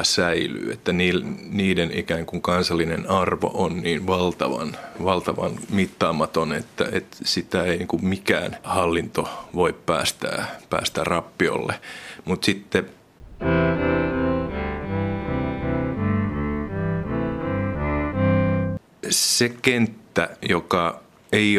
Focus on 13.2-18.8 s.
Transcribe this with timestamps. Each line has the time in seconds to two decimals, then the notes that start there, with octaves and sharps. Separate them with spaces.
13.42 E2 C3 E3 E4
13.79 E2 C3 E3 D4
14.15 E2 E3 C4
14.51 D2 D3 G3
14.88 G2 E3 G3
15.24 D2 C3 E3
15.60 D2 C3 E3
15.97 G2 D3 A3
16.33 D2 D3 A3
16.69 G2 E3 G3
17.06 D2 C3 E3 A3
17.41 G2 D3 C4
17.78 D2 D3 D4
18.14 G2 E3 C4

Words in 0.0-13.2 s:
säilyy, että niiden ikään kuin kansallinen arvo on niin valtavan, valtavan mittaamaton, että, että sitä ei niin kuin mikään hallinto voi päästää, päästä rappiolle. Mutta sitten